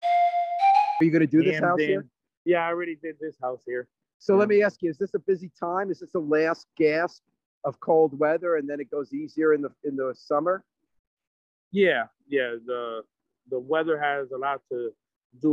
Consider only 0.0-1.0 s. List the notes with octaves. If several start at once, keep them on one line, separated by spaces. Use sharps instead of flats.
F5
G5
G#5